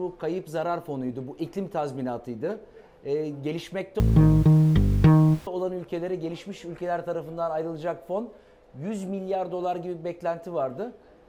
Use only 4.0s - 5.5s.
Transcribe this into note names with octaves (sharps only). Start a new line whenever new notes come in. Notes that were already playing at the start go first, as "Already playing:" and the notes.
Already playing: A1
D#3
D#3
G1
D#3